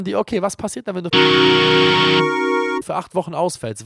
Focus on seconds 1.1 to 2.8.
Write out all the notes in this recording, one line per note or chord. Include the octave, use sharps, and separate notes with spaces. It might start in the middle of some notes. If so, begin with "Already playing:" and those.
D#3 F#3 C#4 D#4 F#4 A#4 C#6